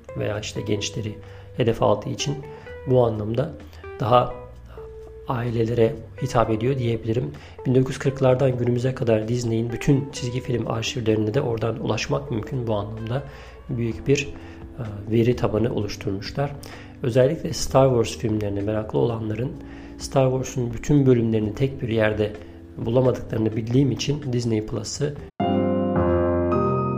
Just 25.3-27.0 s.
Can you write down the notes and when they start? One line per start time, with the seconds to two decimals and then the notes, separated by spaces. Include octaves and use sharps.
25.40 G2 F3 C4 F5
25.96 F2 F3 C4
26.52 C3 G3 A#3 D#6